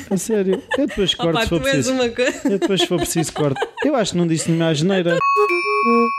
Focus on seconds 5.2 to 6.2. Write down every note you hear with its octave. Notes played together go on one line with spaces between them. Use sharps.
C#6
G#4
F4 D7
G#4
A#3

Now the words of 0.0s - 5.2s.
a sério. Eu depois corto Opa, se for tu preciso. coisa. Eu depois se for preciso corto. Eu acho que não disse nenhuma asneira.